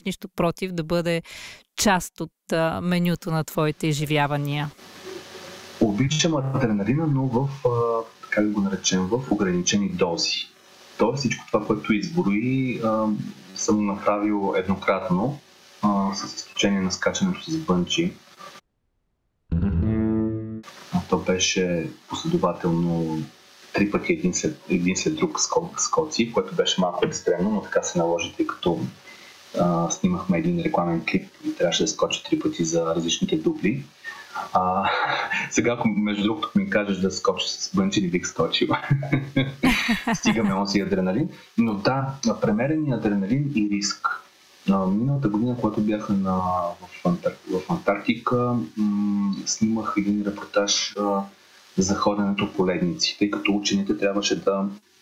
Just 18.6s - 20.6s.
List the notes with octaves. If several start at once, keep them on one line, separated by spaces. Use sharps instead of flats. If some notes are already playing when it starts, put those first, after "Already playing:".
E2
G2
E2
A2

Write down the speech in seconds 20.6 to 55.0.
То беше последователно три пъти един след, един след друг скоци, което беше малко екстремно, но така се наложи, тъй като а, снимахме един рекламен клип и трябваше да скоча три пъти за различните дубли. А, сега, ако между другото ми кажеш да скоча с бънчи, не бих скочил. Стигаме оси адреналин. Но да, премерени адреналин и риск. А, миналата година, когато бях на, в, Антар, в Антарктика, м- снимах един репортаж а, за ходенето по ледници, тъй като учените трябваше да